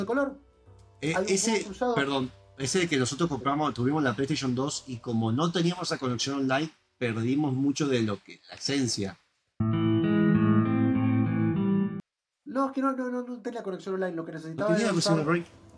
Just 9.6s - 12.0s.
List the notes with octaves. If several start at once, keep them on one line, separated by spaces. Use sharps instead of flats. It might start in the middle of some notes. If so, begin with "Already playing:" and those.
Already playing: A2
E3
G#3
A2
C4
A2
E3
G3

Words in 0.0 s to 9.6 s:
de color, Eh, ¿Algún ese, cruzado? perdón, ese que nosotros compramos, tuvimos la PlayStation 2 y como no teníamos la conexión online, perdimos mucho de lo que, la esencia.